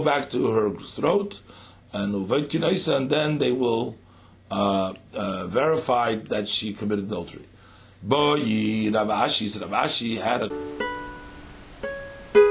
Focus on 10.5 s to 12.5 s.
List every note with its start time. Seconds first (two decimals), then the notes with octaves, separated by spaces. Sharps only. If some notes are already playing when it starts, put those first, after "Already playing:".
Already playing: D4 F#4 A4
10.80 B4
11.83 C#5
12.35 G#4 B4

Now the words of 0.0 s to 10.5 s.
back to her throat and and then they will uh, uh, verify that she committed adultery. Boyi Rav Ashi, Ravashi had a